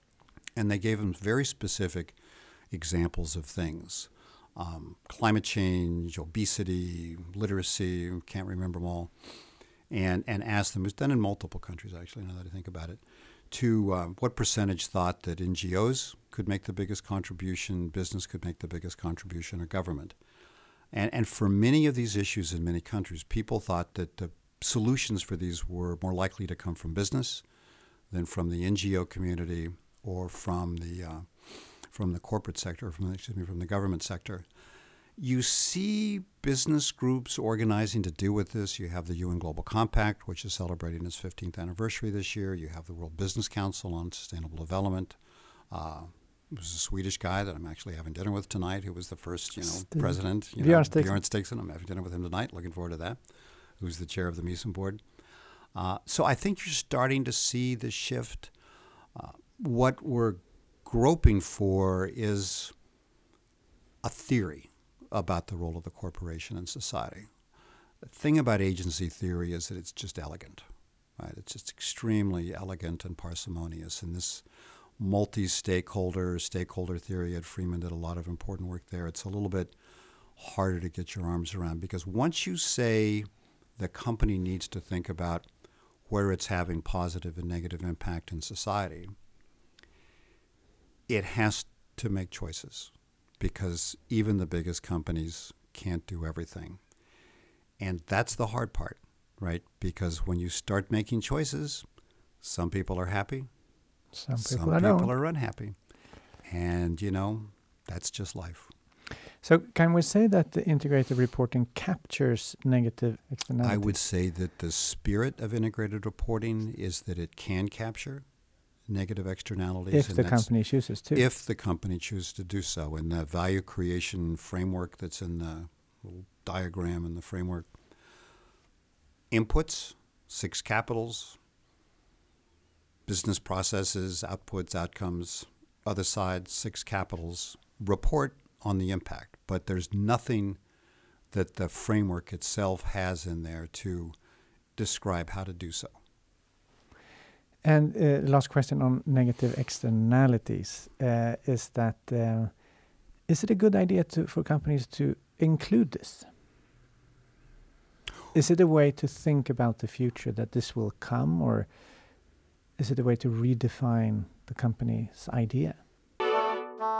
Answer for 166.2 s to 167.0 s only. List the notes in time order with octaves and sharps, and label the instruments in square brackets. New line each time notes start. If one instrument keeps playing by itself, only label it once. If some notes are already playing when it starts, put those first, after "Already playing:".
Already playing: [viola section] B3 F#4 A4 D5
[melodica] A3
A3